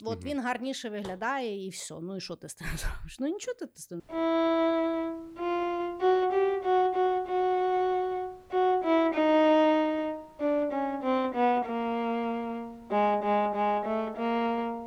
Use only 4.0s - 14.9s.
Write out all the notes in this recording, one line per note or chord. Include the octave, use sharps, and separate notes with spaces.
E4
F4
F#4
G4
F#4
F#4
F#4
F#4
E4
D#4
D4
C#4
C4
B3
A#3
G#3
G#3
G#3
A3
A#3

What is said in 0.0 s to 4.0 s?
от він гарніше виглядає і все. Ну і що ти з тим зробиш? Ну нічого ти з тим